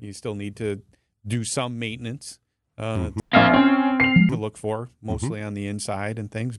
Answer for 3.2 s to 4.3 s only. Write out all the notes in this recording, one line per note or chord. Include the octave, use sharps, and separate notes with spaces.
A#1 C4 F5 F6 C7
C4 C#4
C7 F7
F3 G#3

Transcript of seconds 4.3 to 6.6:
to look for, mostly on the inside and things.